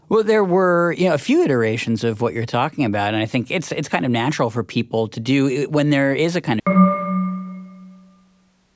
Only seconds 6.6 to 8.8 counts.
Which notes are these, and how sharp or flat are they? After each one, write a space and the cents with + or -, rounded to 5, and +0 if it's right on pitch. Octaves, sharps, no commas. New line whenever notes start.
F#3 +5